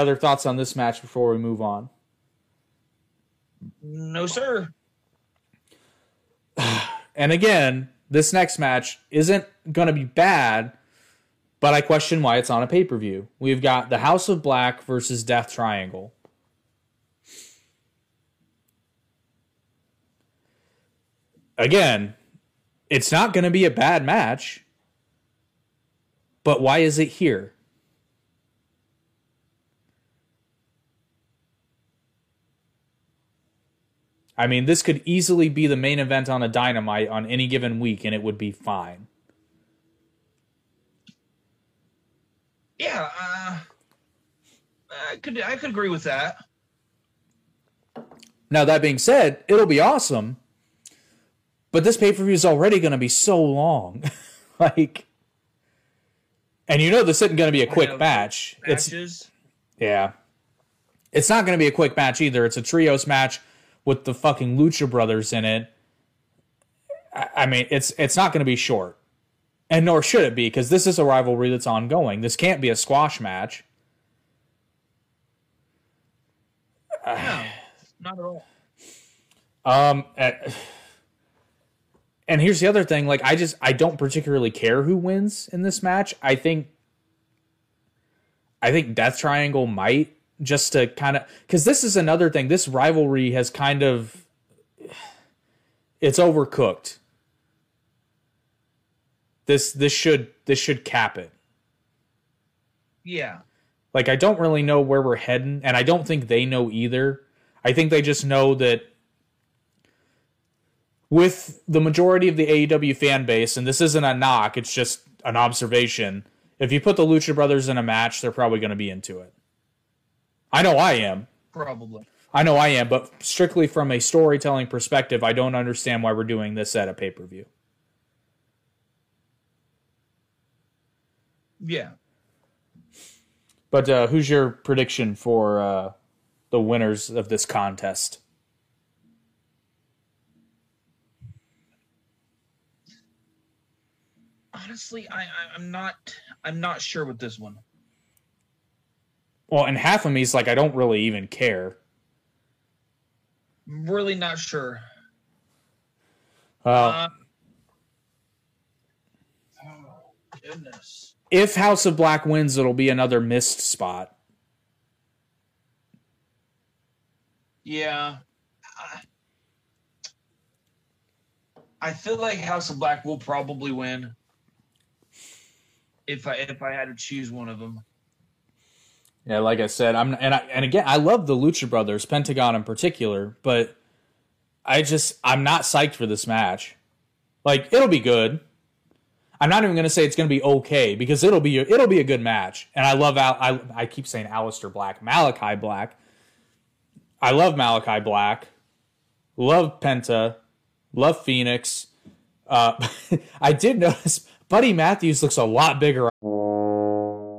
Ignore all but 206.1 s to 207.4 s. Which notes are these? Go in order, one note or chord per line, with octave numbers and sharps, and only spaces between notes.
G#2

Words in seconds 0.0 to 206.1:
other thoughts on this match before we move on? No, sir. And again, this next match isn't going to be bad, but I question why it's on a pay per view. We've got the House of Black versus Death Triangle. Again, it's not going to be a bad match, but why is it here? I mean, this could easily be the main event on a dynamite on any given week, and it would be fine. Yeah, uh, I could I could agree with that. Now that being said, it'll be awesome, but this pay per view is already going to be so long, like, and you know this isn't going to be a quick match. Matches. It's yeah, it's not going to be a quick match either. It's a trios match with the fucking Lucha Brothers in it. I, I mean, it's it's not going to be short, and nor should it be because this is a rivalry that's ongoing. This can't be a squash match. no, not at all. Um, uh, and here's the other thing: like, I just I don't particularly care who wins in this match. I think, I think Death Triangle might just to kind of because this is another thing. This rivalry has kind of it's overcooked. This this should this should cap it. Yeah. Like I don't really know where we're heading, and I don't think they know either. I think they just know that with the majority of the AEW fan base, and this isn't a knock, it's just an observation. If you put the Lucha Brothers in a match, they're probably going to be into it. I know I am. Probably. I know I am, but strictly from a storytelling perspective, I don't understand why we're doing this at a pay per view. Yeah. But uh, who's your prediction for uh, the winners of this contest? Honestly, I, I I'm not I'm not sure with this one. Well, and half of me is like, I don't really even care. I'm Really not sure. Uh, Uh, oh, goodness. if House of Black wins, it'll be another missed spot. Yeah. I feel like House of Black will probably win. If I if I had to choose one of them. Yeah, like I said, I'm and I and again, I love the Lucha Brothers, Pentagon in particular, but I just I'm not psyched for this match. Like it'll be good. I'm not even going to say it's going to be okay because it'll be a, it'll be a good match. And I love Al, I I keep saying Aleister Black, Malachi Black. I love Malachi Black. Love Penta. Love Fenix. Uh, I did notice Buddy Matthews looks a lot bigger